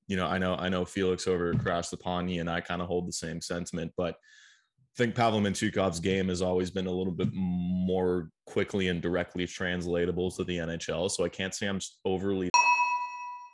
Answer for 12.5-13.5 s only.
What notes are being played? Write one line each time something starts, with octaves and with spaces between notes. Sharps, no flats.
B5